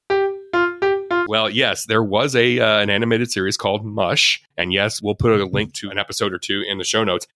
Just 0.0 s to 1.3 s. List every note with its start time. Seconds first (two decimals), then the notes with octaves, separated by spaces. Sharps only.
0.10 G4
0.53 F4
0.82 G4
1.11 F4